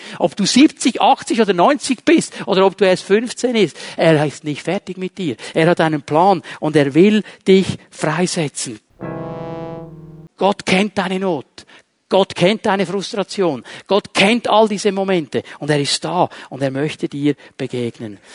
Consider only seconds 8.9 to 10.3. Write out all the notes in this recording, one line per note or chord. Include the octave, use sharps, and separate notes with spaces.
C2 F2 D#3 E3 E5 G#5